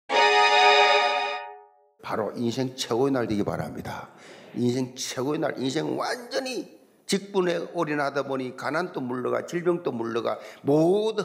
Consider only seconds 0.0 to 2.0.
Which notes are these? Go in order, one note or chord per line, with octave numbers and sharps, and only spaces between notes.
G#4 D5 F#5 A#5 D#6